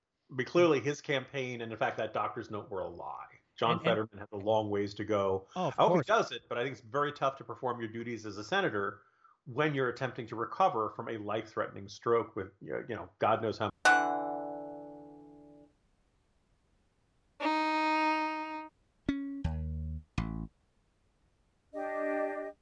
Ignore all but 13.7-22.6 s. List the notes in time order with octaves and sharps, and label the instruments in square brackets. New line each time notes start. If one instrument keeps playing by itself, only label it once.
[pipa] D3 E3 F#5
[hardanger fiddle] D#4
[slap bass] C#4
D#2
A1
[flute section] D4 G4 D#5